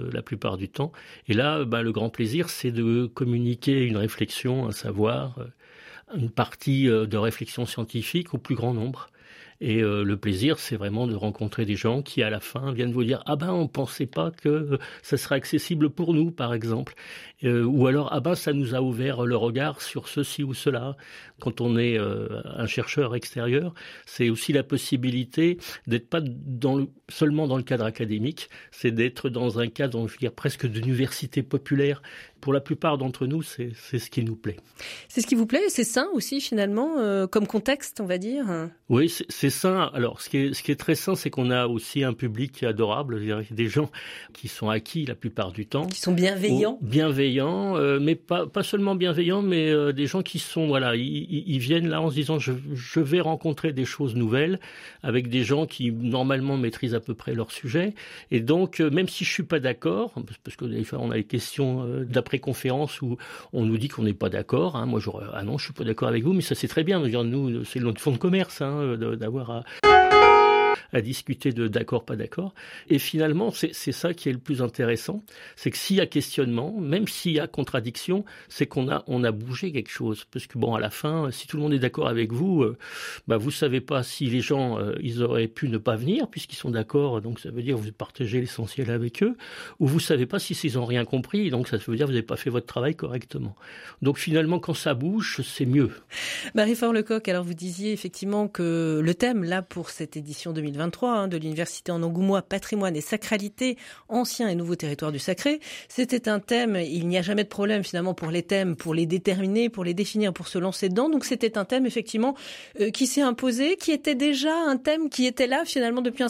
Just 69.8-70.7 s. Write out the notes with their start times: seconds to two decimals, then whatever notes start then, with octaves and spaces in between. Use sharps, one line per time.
69.84 G#4
69.89 F#4
70.11 G#4
70.22 A#4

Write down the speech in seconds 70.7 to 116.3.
à, discuter de d'accord, pas d'accord. Et finalement, c'est ça qui est le plus intéressant, c'est que s'il y a questionnement, même s'il y a contradiction, c'est qu'on a on a bougé quelque chose. Parce que bon, à la fin, si tout le monde est d'accord avec vous, euh, bah vous savez pas si les gens euh, ils auraient pu ne pas venir puisqu'ils sont d'accord, donc ça veut dire vous partagez l'essentiel avec eux, ou vous savez pas si ils ont rien compris, donc ça veut dire vous n'avez pas fait votre travail correctement correctement. Donc finalement, quand ça bouge, c'est mieux. Marie-Fort Lecoq, alors vous disiez effectivement que le thème, là, pour cette édition 2023 hein, de l'Université en Angoumois, patrimoine et sacralité, anciens et nouveaux territoires du sacré, c'était un thème, il n'y a jamais de problème finalement pour les thèmes, pour les déterminer, pour les définir, pour se lancer dedans. Donc c'était un thème effectivement euh, qui s'est imposé, qui était déjà un thème qui était là finalement depuis un